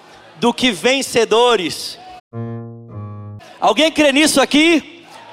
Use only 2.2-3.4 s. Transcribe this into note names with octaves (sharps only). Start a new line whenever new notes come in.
A#2
G#2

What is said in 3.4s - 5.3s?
Alguém crê nisso aqui?